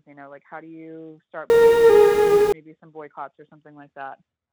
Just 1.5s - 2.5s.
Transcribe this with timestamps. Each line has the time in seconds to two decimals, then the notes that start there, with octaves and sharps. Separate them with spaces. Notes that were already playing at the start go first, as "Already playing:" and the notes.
Already playing: A#4
1.88 G#4